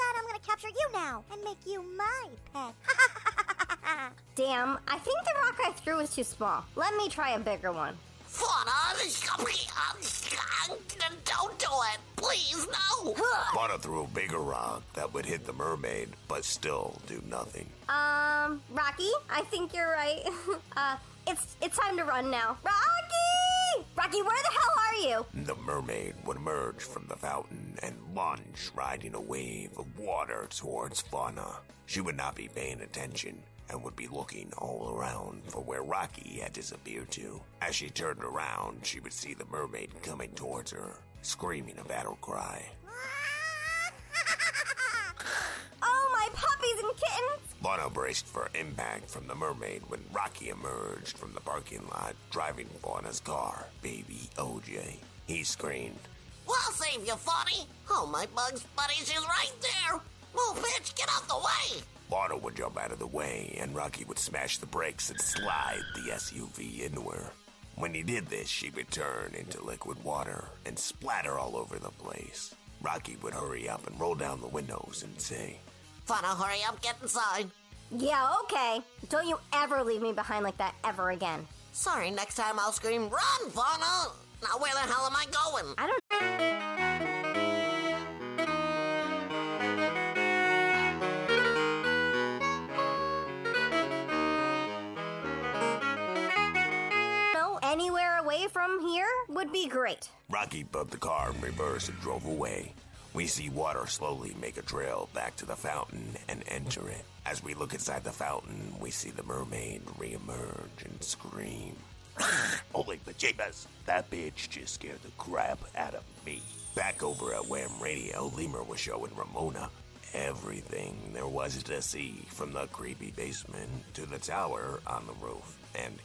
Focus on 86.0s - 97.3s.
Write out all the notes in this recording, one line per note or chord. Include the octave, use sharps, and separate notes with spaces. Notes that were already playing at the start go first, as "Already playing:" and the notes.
G#4
A#2 F#4
E4
G#3
D#4
E2 F#4
E4
D#3 F#3 F#4
D#4
G#2 E4
D#3 F#3
E2
B2 G#3
E4
E2 D#4
D#3 F#3
F#2
D#3 G#3
G#2 B3
D#4
E3 G#3
F#4
G#2 F#4
D#3 F#3
E2
D#3 F#3
D#2 A#4
B4
A#4
D#3 G#3
E2 B4
B2 G#3
E2 C#5
C#3 E3 G#3
C#5
D#2
C#3 F#3
A#4
D#2 B4
E4
C#3 F#3
E4
D#2 D#4
C#3 F#3
G#2
E3 G#3
D#2 C#4
B3
C#3 E3 G#3
A#3
G#2 C#4
D#4
F#3
E4
F#4
E2 G#4
F#4
D#3 G#3
F#4
A#2 G#4